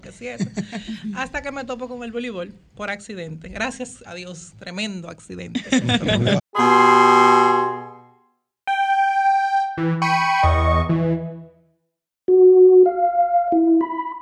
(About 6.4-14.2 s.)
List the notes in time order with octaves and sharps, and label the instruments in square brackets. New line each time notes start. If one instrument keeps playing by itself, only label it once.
[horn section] B2 G4 G#4 C6
[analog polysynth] G5
E3
G5 B5 C#6 C#7 D#7
E2 D#5 C#6
E3
[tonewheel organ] F#4
F5
E4
B5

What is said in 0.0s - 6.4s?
o que si eso. Hasta que me topo con el voleibol por accidente. Gracias a Dios, tremendo accidente.